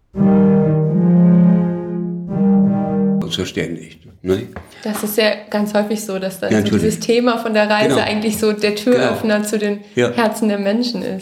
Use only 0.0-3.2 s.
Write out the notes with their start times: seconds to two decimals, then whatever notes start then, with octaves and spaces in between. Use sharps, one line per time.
0.17 D#3 G3
0.87 F3 G#3
2.30 D#3 G3
2.65 D#3 G3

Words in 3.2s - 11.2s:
uns verständigt. Ne? Das ist ja ganz häufig so, dass dann ja, so dieses Thema von der Reise genau. eigentlich so der Türöffner genau. zu den ja. Herzen der Menschen ist.